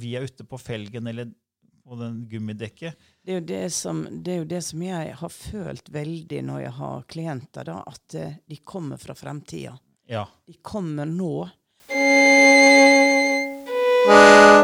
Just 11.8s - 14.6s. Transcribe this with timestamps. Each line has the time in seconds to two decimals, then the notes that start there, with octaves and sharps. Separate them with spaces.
11.95 C#4 C7
13.72 B4
14.07 G#3 D4